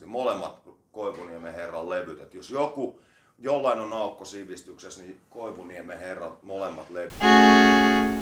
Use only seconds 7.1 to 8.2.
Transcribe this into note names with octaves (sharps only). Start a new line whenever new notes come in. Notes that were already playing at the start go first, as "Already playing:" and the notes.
A3 C#4 F#4 G#4